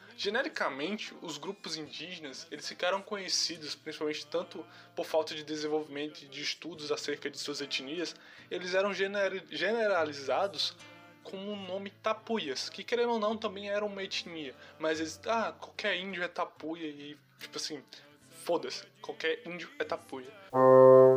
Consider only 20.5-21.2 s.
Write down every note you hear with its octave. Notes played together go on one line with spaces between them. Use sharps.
C3